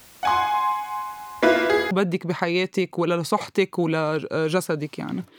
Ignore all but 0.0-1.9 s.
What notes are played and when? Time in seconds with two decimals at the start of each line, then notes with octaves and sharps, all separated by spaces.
0.23 F#5 G#5 C6
1.43 A#3 E4 F4 B4
1.70 G#4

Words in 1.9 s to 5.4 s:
بدك بحياتك ولا لصحتك ولا جسدك يعني.